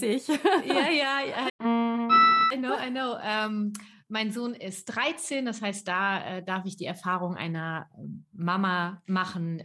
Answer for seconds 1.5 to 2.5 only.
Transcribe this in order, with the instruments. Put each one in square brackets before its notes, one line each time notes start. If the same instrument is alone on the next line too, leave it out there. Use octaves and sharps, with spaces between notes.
[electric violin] A#3
E6 B6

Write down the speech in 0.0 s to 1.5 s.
ich. ja, ja,